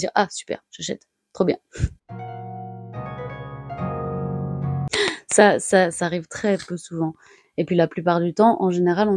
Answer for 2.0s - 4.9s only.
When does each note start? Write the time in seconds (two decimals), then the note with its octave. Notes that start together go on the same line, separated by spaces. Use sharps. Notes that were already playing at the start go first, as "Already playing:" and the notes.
2.09 A#2 F#3 A#3 F5
2.19 F#5
2.28 F5
2.93 C#2 B2 G#3 D#5
3.06 C#5
3.18 B4
3.29 C#5
3.69 F5
3.77 F2 C#3 F#3 A#3 D#5
4.62 F#2 C#3 F#3